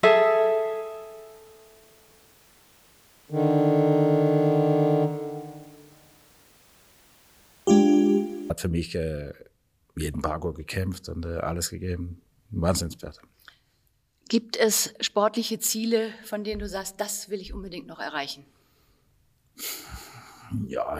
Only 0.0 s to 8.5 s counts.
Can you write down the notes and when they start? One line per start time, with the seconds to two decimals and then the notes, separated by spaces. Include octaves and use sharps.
0.03 G#4 A4 E5
3.30 D3 D#3
7.67 G#3 D4 F4 G4